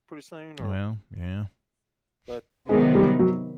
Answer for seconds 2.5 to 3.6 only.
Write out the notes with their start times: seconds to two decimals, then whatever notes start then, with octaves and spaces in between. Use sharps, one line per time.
2.69 C3 D#3 F#3 G#3 B3
2.95 G3
3.19 F#3